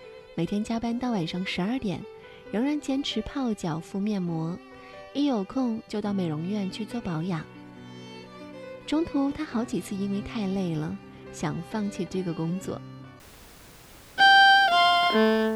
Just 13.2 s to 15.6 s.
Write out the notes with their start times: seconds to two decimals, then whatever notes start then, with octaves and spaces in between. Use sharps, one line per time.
14.19 G5
14.70 F5 C6
15.13 A3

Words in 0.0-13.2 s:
每天加班到晚上十二点，仍然坚持泡脚、敷面膜，一有空就到美容院去做保养。中途他好几次因为太累了，想放弃这个工作，